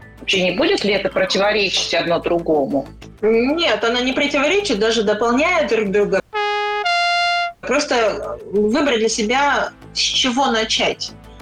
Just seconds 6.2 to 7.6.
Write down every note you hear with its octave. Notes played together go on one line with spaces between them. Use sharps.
G#4
F5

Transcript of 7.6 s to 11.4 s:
Просто выбрать для себя, с чего начать.